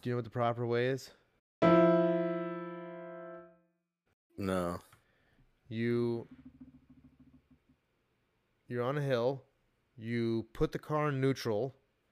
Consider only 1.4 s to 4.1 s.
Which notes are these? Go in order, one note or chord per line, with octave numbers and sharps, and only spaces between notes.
F3 E4